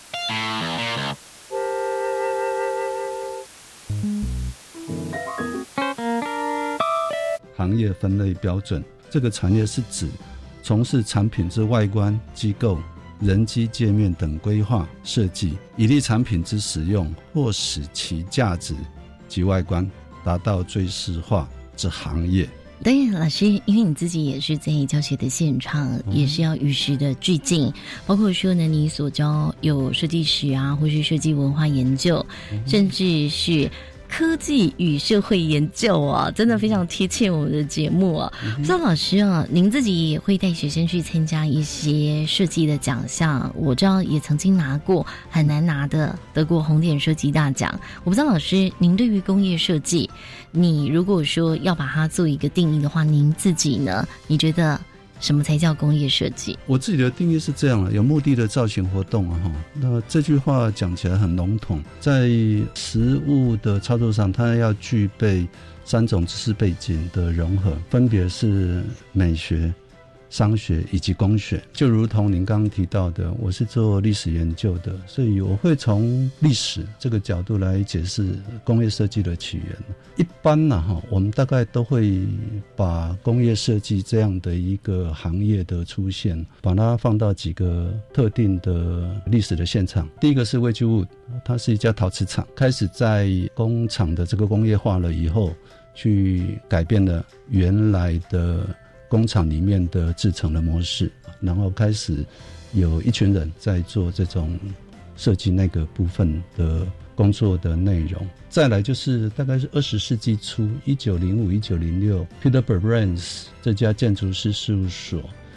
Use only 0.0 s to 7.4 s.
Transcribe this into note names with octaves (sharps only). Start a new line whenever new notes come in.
F5
A2
E2
A#2
C#2
G4 A#4 C5 A5
G#2
G#3
B1
E4
F#2 B2 D3 E3
B4 E5 F5 A#6
E5 F5 C6 C#6 D#6
E2 B3 A#4 D#6 G#6
A3 C4 F#4
C#4 C5
A#3
D4 A#4
E5 D6 D#6
D5 E5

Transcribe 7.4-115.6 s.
行业分类标准，这个产业是指从事产品之外观、机构、人机界面等规划设计，以利产品之使用或使其价值及外观达到最适化之行业。当然，老师，因为你自己也是在教学的现场，也是要与时的俱进。包括说呢，你所教有设计史啊，或是设计文化研究，甚至是。科技与社会研究啊，真的非常贴切我们的节目啊。不知道老师啊，您自己也会带学生去参加一些设计的奖项，我知道也曾经拿过很难拿的德国红点设计大奖。我不知道老师，您对于工业设计，你如果说要把它做一个定义的话，您自己呢？你觉得？什么才叫工业设计？我自己的定义是这样的：有目的的造型活动啊，哈。那这句话讲起来很笼统，在实物的操作上，它要具备三种知识背景的融合，分别是美学。商学以及工学，就如同您刚刚提到的，我是做历史研究的，所以我会从历史这个角度来解释工业设计的起源。一般呢，哈，我们大概都会把工业设计这样的一个行业的出现，把它放到几个特定的历史的现场。第一个是魏居物，它是一家陶瓷厂，开始在工厂的这个工业化了以后，去改变了原来的。工厂里面的制成的模式，然后开始有一群人在做这种设计那个部分的工作的内容。再来就是大概是二十世纪初，一九零五、一九零六，Peter Burns 这家建筑师事务所，